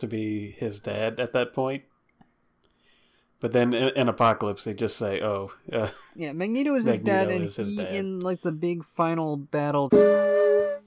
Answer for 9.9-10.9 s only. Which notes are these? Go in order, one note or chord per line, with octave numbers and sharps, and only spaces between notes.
G#3 D5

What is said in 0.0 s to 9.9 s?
to be his dad at that point. But then in, in Apocalypse, they just say, "Oh, uh, yeah. Magneto is his dad, and he, dad. in like the big final battle,